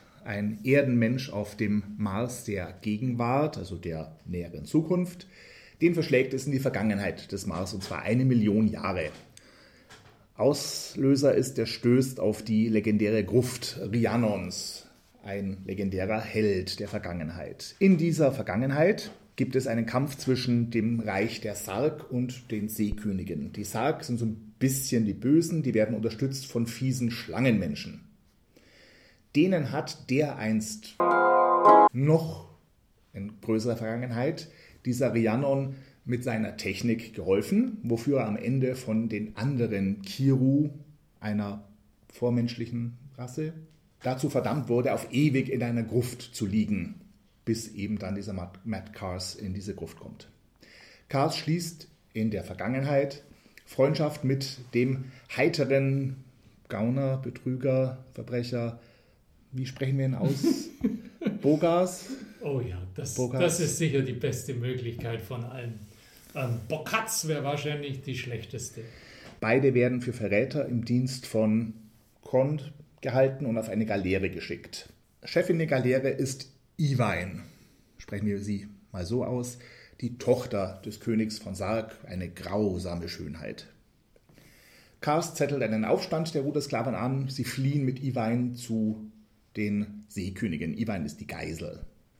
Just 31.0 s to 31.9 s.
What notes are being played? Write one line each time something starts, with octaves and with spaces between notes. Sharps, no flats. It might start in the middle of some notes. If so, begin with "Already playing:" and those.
Already playing: F3 G#3 B3
F5
G#3 C#4 E4